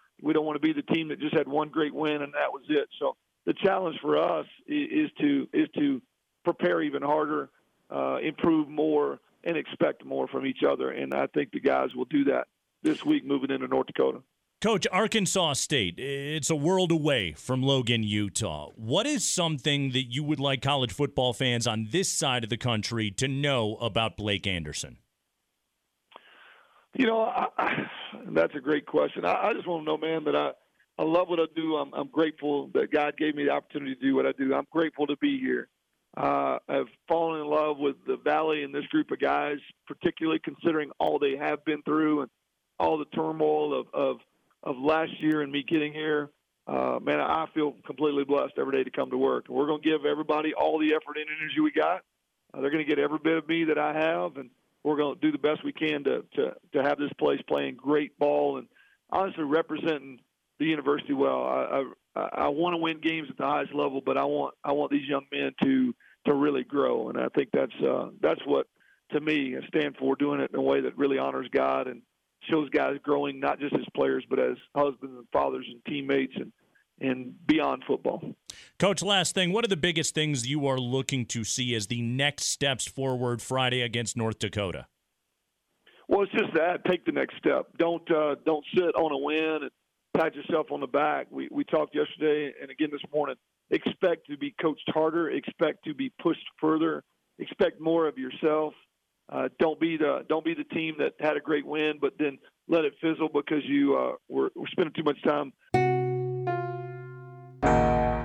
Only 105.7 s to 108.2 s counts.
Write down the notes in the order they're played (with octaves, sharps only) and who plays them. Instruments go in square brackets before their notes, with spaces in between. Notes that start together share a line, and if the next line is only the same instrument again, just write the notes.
[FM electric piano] C3 [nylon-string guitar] F#4
[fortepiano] F4
[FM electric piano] A1 A#4 [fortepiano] D#2 A#2 C#3 [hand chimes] D#5 F#5